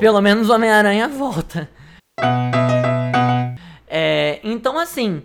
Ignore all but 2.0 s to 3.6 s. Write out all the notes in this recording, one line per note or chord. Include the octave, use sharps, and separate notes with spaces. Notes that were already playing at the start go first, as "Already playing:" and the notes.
E5
B2 F#5
B2 E5
D#5
B2 E5
B2 F#5
F#5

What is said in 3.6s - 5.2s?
É, então, assim,